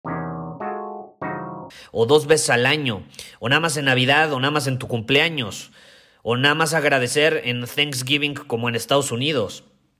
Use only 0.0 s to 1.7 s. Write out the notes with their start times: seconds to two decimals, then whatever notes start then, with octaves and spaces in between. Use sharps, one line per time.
0.05 E2 C3 D#3 C#4
0.60 G#3 F4 F#4 A4
1.21 G2 C#3 E3 F3 D#4 F#4